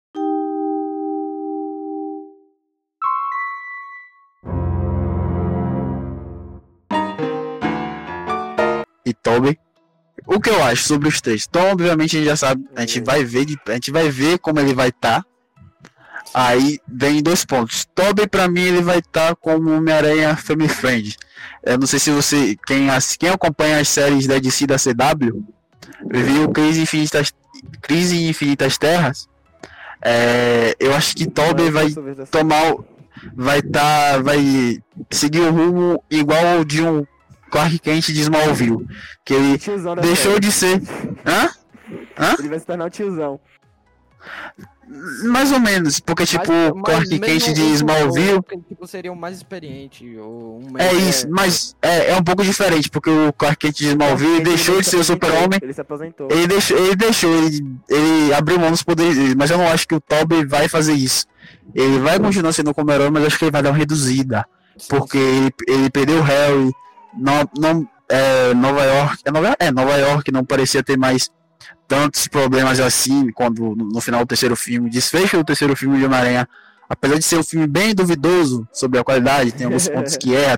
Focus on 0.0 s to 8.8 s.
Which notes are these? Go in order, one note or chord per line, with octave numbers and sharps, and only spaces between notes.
D#4 G4 G5
C6 C#6 E6
C#6 B6
C2 F2
G2 D#4 A#5
D#3 C4
D2 D3 E3
F2
A3 F#4 D6
D2 F4 A#4 D#5 A5